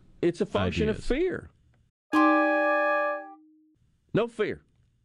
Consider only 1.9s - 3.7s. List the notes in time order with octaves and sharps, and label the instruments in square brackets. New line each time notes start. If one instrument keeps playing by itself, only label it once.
[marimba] D#4 [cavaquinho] G4 C6 D6 [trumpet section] D5 [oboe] G#5